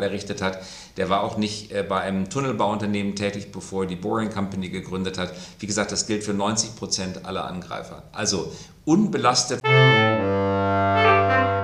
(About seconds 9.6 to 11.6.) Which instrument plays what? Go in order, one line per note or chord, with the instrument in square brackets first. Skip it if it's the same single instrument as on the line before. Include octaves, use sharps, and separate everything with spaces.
[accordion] C3 [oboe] A4
[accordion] A2
G2
[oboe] A4
G4
C4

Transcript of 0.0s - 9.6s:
errichtet hat. Der war auch nicht äh, bei einem Tunnelbauunternehmen tätig, bevor er die Boring Company gegründet hat. Wie gesagt, das gilt für 90 Prozent aller Angreifer. Also unbelastet